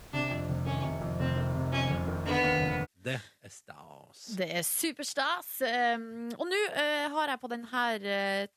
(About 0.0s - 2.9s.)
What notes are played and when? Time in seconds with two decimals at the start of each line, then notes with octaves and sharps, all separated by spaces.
0.13 C3 D4
0.31 F2
0.48 F1
0.66 D#3 C#4
0.83 C3
1.01 F2
1.19 F1 C4
1.36 D#3
1.55 C3
1.72 F2 C#4
1.90 F1
2.07 D#3
2.25 D3 B3
2.43 D#2
2.60 F1